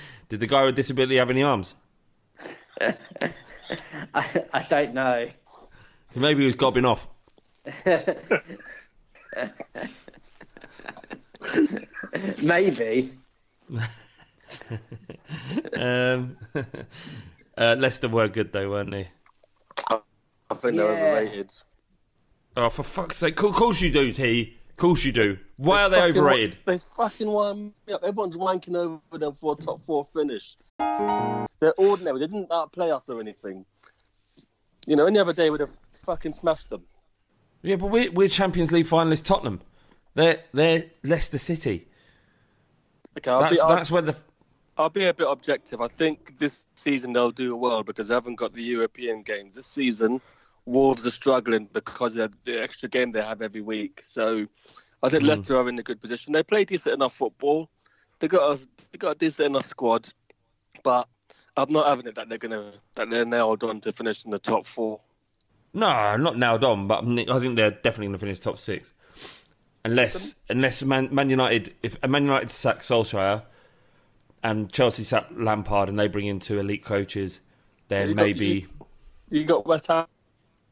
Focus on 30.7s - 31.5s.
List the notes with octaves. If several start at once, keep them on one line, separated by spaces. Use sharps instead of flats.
D#4 F5 G#5
G#3
F#5 A#5
A#2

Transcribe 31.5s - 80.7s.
They're ordinary. They didn't outplay us or anything. You know, any other day would have fucking smashed them. Yeah, but we're, we're Champions League finalists, Tottenham. They're they're Leicester City. Okay, I'll, That's be, I'll, that's where the I'll be a bit objective. I think this season they'll do well because they haven't got the European games. This season, Wolves are struggling because of the extra game they have every week. So I think hmm. Leicester are in a good position. They play decent enough football. They got a, they got a decent enough squad, but I'm not having it that they're gonna that they're nailed on to finish in the top four. no, not nailed on, but I think they're definitely going to finish top six, unless unless Man, Man United if Man United sack Solskjaer and Chelsea sack Lampard and they bring in two elite coaches, then You got- maybe you- You got West Ham